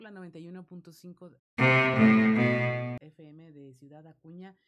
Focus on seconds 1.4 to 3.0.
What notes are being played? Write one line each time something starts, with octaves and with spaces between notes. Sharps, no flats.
C3
A2
B2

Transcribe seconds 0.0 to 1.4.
la 91.5